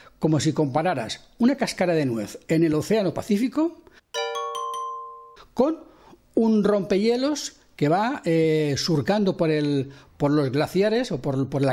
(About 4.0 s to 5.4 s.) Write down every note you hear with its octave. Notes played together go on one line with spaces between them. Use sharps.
A#4 D5 G5 B5
C#6
C6
C6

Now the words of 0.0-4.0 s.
como si compararas una cáscara de nuez en el Océano Pacífico